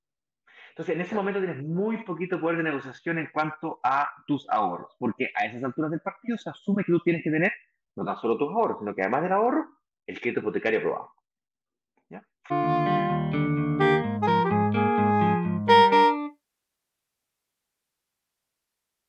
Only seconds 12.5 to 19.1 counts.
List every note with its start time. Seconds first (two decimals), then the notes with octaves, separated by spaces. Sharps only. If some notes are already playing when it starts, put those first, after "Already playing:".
Already playing: D3 F4
12.63 D#2
12.86 G3
13.10 D#2
13.33 D3
13.57 D#2
13.80 A#3 G4
14.04 G#2
14.22 G#4
14.27 F3 A#4
14.45 G4
14.51 G#2 G#4
14.74 A#3 G#4
14.98 G#2
15.21 F3
15.45 G#2
15.68 G3 A#4
15.92 D4 A#4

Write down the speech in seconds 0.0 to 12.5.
Entonces, en ese momento tienes muy poquito poder de negociación en cuanto a tus ahorros, porque a esas alturas del partido se asume que tú tienes que tener no tan solo tus ahorros, sino que además del ahorro, el crédito hipotecario aprobado. ¿Ya?